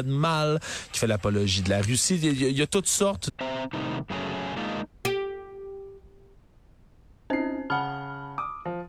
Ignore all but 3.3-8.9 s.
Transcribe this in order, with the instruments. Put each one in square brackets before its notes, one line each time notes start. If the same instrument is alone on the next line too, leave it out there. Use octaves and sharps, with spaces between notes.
[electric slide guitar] C4 C5 E5 A#5
A2 C3 D#3 G3 D#4
F#2 C#3 F#3 A3 G#4 G#5
G#3 A#3 D4 D#4 F4 G#4
[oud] G4
[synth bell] C4 C#4 C5 [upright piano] D#4 C7
[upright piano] C#3 F#5 [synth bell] A5 B5 F6
[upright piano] D6 D#6
F3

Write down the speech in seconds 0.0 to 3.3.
de mal, qui fait l'apologie de la Russie. Il y a, il y a toutes sortes,